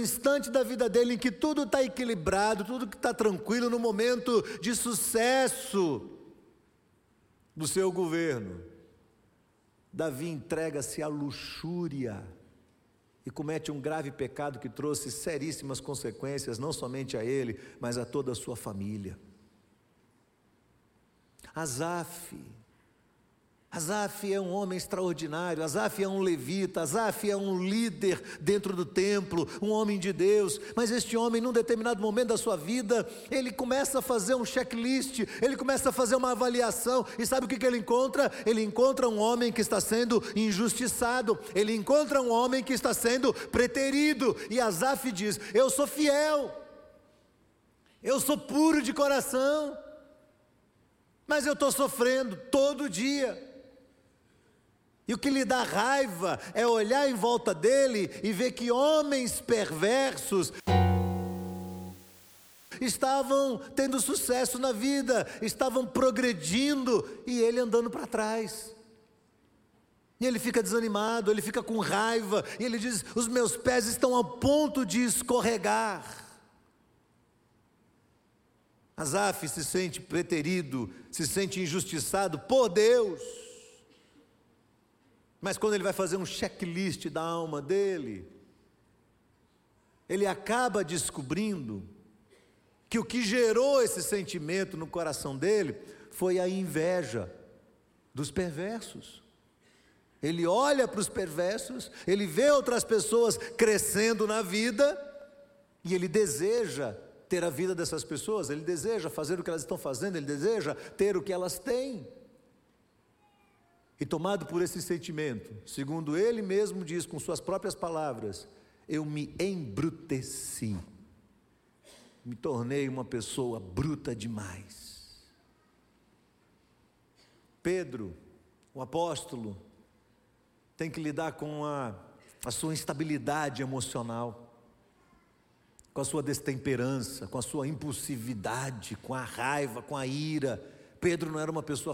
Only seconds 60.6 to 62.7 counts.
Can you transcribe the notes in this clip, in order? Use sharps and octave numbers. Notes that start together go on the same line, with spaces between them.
F#2 F4 A#4 B4 F#5 G5